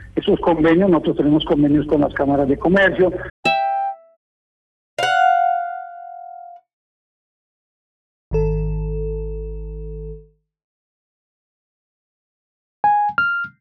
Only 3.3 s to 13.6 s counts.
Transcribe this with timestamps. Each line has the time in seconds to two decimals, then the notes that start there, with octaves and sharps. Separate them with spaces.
3.45 E5 G5
4.98 F5 F#5
8.31 G#1 D#3 A4
12.84 G#5
13.18 F6